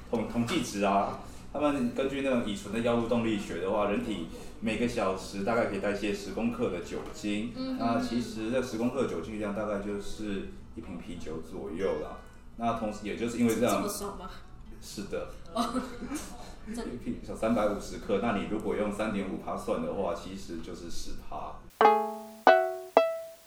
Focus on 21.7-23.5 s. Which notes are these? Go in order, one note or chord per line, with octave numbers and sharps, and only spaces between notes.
A3 G#4
F#4 E5
E5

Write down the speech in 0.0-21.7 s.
统统计值啊，他们根据那种乙醇的药物动力学的话，人体每个小时大概可以代谢十公克的酒精。那其实这十公克酒精量大概就是一瓶啤酒左右啦。那同时也就是因为这样，是的，一瓶小三百五十克。那你如果用三点五帕算的话，其实就是十帕。